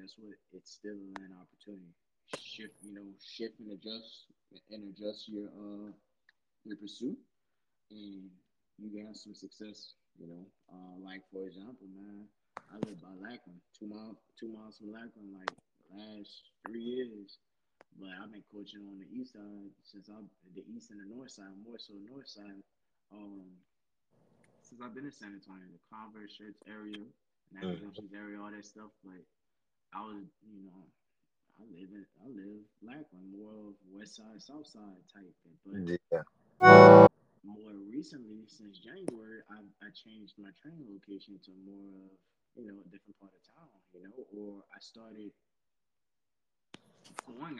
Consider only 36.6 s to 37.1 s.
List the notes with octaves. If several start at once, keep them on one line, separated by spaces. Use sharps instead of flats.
A2 E3 G3 F#4 F#5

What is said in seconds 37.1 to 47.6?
More recently, since January, I I changed my training location to more of you know a different part of town, you know, or I started going